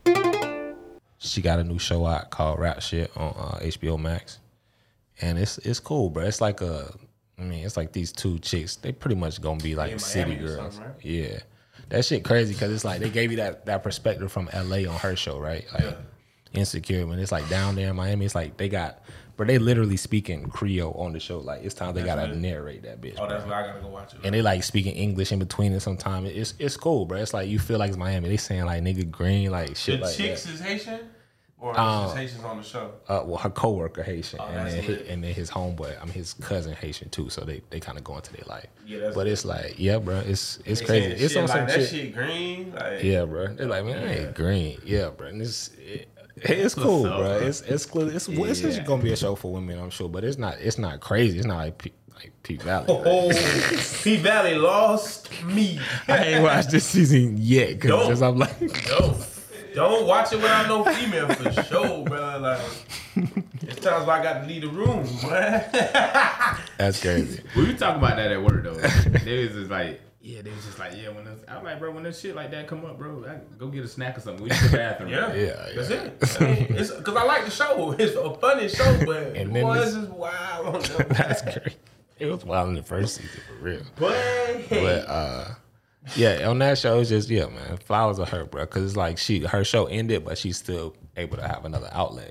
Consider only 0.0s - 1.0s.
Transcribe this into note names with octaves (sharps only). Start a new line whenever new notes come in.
F4
G4
F4
G#4
D4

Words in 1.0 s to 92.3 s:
She got a new show out called Rap Shit on uh, HBO Max, and it's it's cool, bro. It's like a, I mean, it's like these two chicks. They pretty much gonna be like In city girls. right? Yeah, that shit crazy because it's like they gave you that that perspective from LA on her show, right? Like Insecure when it's like down there in Miami, it's like they got, but they literally speaking Creole on the show. Like it's time they gotta lit. narrate that bitch. Oh, bro that's why I gotta go watch it. and they like speaking English in between it sometimes. It's it's cool, bro. It's like you feel like it's Miami. They saying like nigga green, like the shit like chicks that. is Haitian, or Uh, is Haitians on the show? Uh, well, her coworker Haitian, Oh, and then his, and then his homeboy, I mean his cousin Haitian too. So they, they kind of go into their life. Yeah, that's but it's like yeah, bro. It's it's They crazy. It's shit on some like that shit. shit green. Like, Yeah, bro. They're like, man, I ain't green. Yeah, bro. And it's it, it's cool, up, bro. bro? It's it's cool. It's it's just gonna be a show for women, I'm sure. But it's not it's not crazy. It's not like P, like Peak Valley. like- Oh, P Valley lost me. I ain't watched this season yet Dope. because I'm like, No. Don't watch it without no female for sure, bro. Like, it's times where I got to leave the room, man. That's crazy. We were talking about that at work though. they was just like, yeah, they was just like, yeah. When this, I'm like, bro, when this shit like that come up, bro, I, go get a snack or something. We to the bathroom. Yeah, Yeah, that's yeah. it. I mean, it's because I like the show. It's a funny show, but And then boy, this- this is wild. That's crazy. It was wild in the first season for real. But But uh, yeah, on that show, it's just yeah, man. Flowers are her, bro. Because it's like she her show ended, but she's still able to have another outlet.